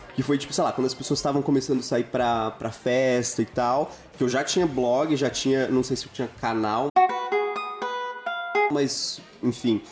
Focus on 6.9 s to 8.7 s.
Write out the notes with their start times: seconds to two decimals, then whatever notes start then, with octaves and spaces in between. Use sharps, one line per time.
6.96 F#4
7.09 B4
7.32 G#4
7.56 D#6
7.82 B4
8.26 F5
8.55 G#4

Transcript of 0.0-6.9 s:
que foi tipo, sei lá, quando as pessoas estavam começando a sair pra, pra festa e tal, que eu já tinha blog, já tinha, não sei se eu tinha canal,